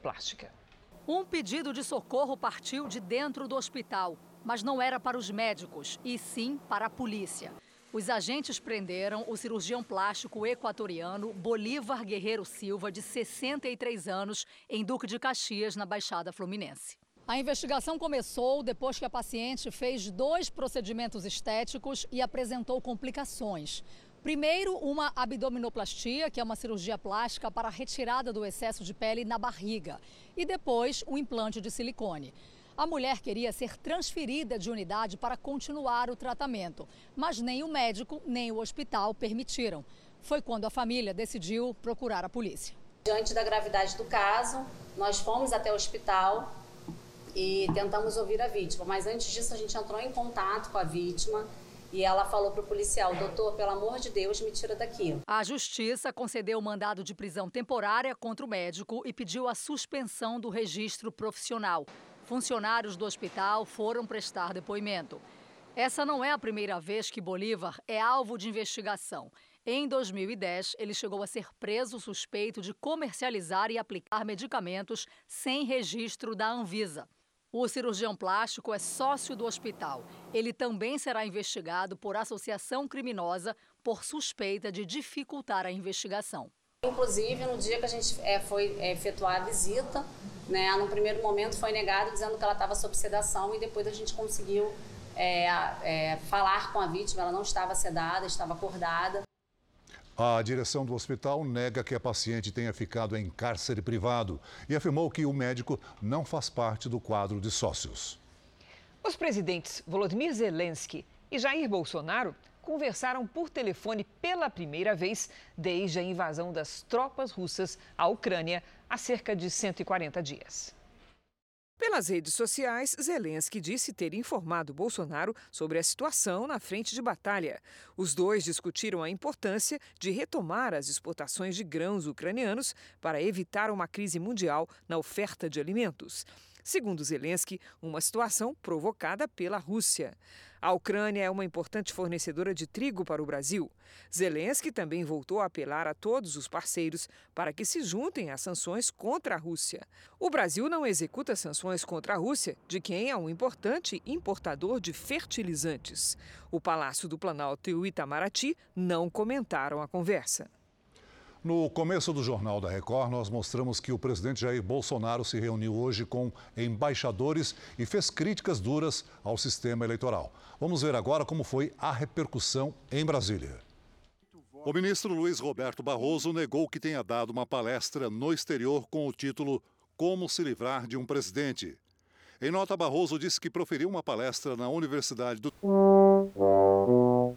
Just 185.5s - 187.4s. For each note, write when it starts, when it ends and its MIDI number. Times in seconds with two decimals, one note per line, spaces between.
185.65 186.22 55
186.37 186.84 43
186.86 187.25 47